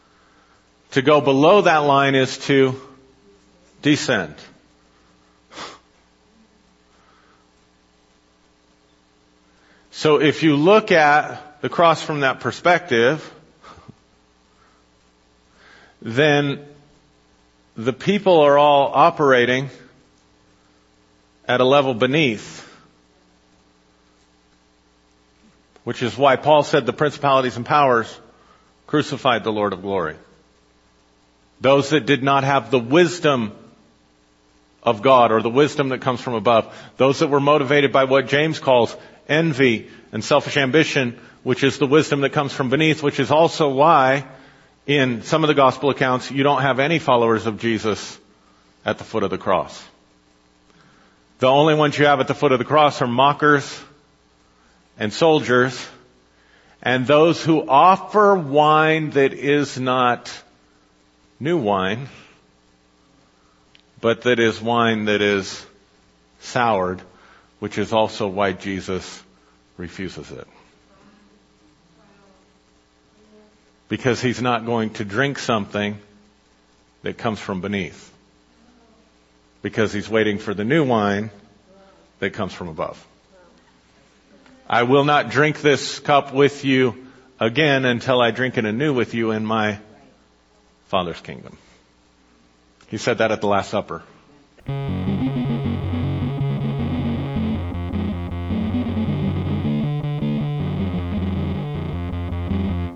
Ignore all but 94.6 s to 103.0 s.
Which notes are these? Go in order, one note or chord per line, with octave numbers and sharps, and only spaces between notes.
C#3
F#2
C#3 G3
C4
C#3
B3
C#3 A#3
F#2 A#3
F#2
B3
C#3
C#3 B3
C#3
G#3
C#3 A3
F2 A#3
B3
C#3
A#3
C#3
F2 A3
F2
F2
F2 G#3
F2
F2
F#2 A3
F#2 B3
F#2 A#3
A3
D3 G#3
G3
F#2
F#3
D3
G#3
D3 A3
D3
D3
D3 A3
D3
F#2
F2 G3
F3
F2
G#3
F2 G3
D3
D3
F2
F2
F2
F2
F2 G3
F2